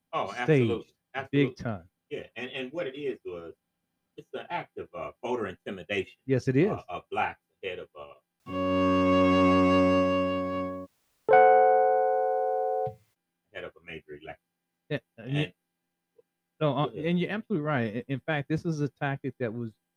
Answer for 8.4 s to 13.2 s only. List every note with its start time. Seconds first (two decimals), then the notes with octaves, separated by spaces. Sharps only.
8.51 F#2 C#5
11.29 A4 C5 F#5